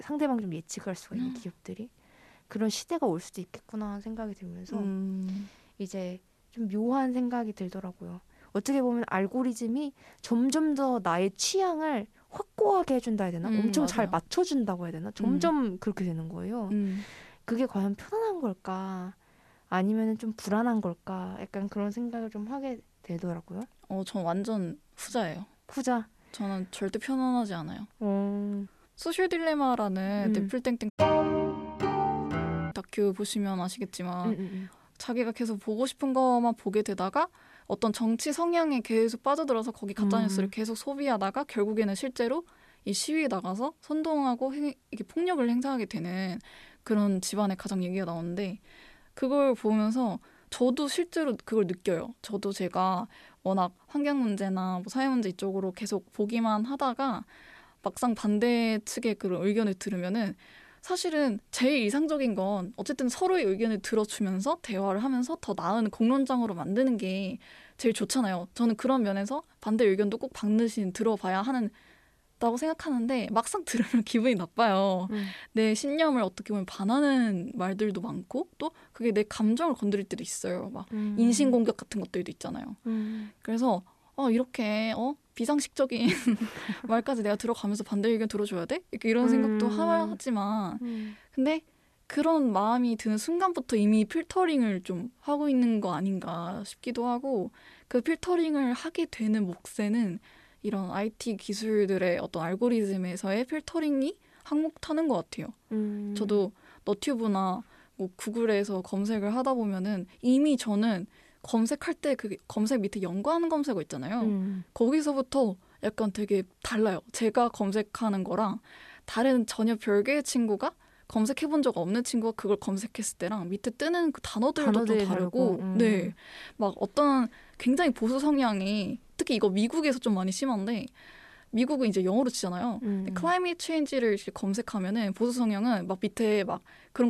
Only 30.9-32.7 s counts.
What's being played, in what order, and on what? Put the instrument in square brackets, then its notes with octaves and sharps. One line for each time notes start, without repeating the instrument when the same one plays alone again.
[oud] D2 D#4 G4
D2 G4
E2 E3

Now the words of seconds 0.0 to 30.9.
상대방 좀 예측을 할 수가 있는 음. 기업들이 그런 시대가 올 수도 있겠구나 하는 생각이 들면서 음. 이제 좀 묘한 생각이 들더라고요. 어떻게 보면 알고리즘이 점점 더 나의 취향을 확고하게 해준다 해야 되나? 음, 엄청 잘 맞아요. 맞춰준다고 해야 되나? 점점 그렇게 되는 거예요. 음. 그게 과연 편안한 걸까? 아니면 좀 불안한 걸까? 약간 그런 생각을 좀 하게 되더라고요. 어, 전 완전 후자예요. 후자. 저는 절대 편안하지 않아요. 어, 소셜 딜레마라는 음. 넷플땡땡